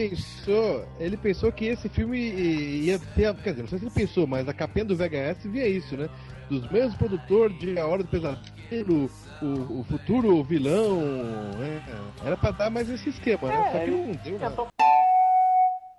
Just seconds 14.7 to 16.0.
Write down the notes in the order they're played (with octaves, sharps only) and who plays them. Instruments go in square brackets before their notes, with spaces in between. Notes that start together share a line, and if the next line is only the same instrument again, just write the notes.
[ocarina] F#5 [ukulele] A5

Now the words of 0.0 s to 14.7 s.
pensou, ele pensou que esse filme ia ter, quer dizer, não sei se ele pensou, mas a capinha do VHS via isso, né? Dos mesmos produtores de A Hora do Pesadelo, o, o futuro vilão, né? Era pra dar mais esse esquema, né? Só É, que não ele deu, tentou né?